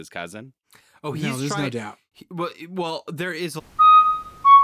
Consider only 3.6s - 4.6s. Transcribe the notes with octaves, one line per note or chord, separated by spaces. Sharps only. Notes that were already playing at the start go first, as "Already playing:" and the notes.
D#6
C#6